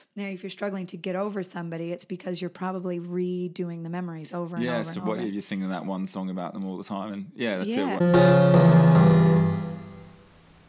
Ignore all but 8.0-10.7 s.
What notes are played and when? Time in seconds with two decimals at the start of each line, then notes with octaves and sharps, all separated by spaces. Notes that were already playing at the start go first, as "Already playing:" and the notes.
Already playing: F3
8.14 C#3 F4
8.54 E2
8.95 G2